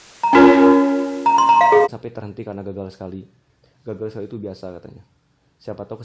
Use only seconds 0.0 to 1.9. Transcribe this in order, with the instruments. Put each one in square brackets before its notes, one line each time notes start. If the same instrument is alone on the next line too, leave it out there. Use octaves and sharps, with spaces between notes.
[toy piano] A#5
[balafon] C#4 F4 A#4 C#5 [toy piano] G#5
[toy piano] A#5
C6
A#5
F5
G#4